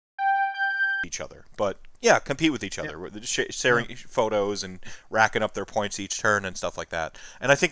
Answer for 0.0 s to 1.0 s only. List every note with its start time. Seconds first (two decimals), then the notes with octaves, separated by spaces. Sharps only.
0.18 G5
0.54 G6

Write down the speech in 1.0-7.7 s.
each other. But yeah, compete with each other, yeah. sharing yeah. photos and racking up their points each turn and stuff like that. And I think